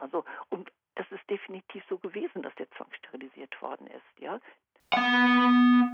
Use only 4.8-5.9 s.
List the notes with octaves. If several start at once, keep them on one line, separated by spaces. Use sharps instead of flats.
B3 F#5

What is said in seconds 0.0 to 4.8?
Also und das ist definitiv so gewesen, dass der zwangssterilisiert worden ist, ja.